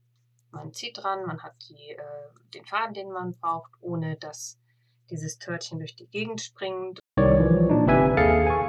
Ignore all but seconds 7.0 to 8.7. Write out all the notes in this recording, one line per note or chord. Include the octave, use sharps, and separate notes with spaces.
C2 D#3 C#5 D5
E3 F3
A#2 D4 D#4
G1 C3 G4 B4 E5 G#5
D#2 G#4 A4 F5 A6 C#7
G#5 C#6